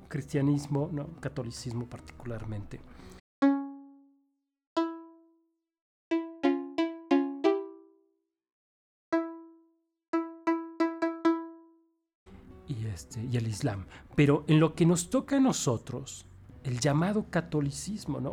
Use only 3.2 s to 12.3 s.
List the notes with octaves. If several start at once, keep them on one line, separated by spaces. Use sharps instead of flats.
C#4
E4
E4
C#4 F4
E4
C#4 F4
E4 G4
E4
E4
E4
E4
E4
E4